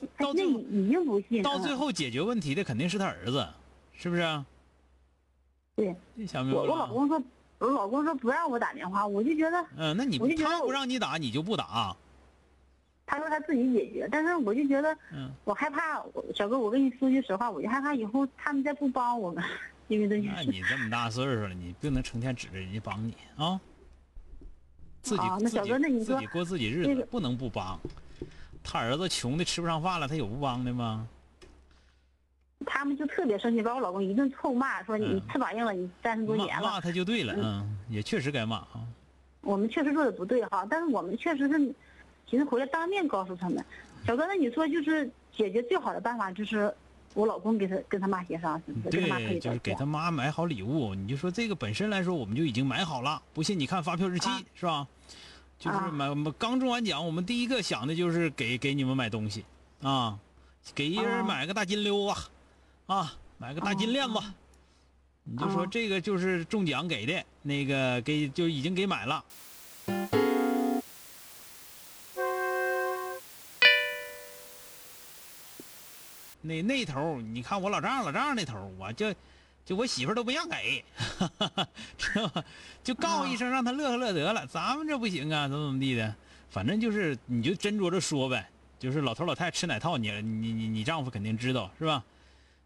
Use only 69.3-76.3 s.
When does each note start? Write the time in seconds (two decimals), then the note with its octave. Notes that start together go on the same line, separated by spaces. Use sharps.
69.88 G3 F4
70.13 B3 C#4 F#4 G#4 A4 F5
72.17 F#4 C5
73.62 B4 D5